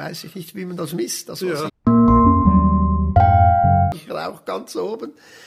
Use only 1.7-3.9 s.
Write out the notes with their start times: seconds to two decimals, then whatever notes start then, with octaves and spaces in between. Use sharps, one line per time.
1.87 A#2 A#3
2.08 A#1 A#2 C6
2.24 F2 C#4
2.45 D#2 F#3 G3
3.16 F2 G#2 F5 G5
3.63 F#2 C#3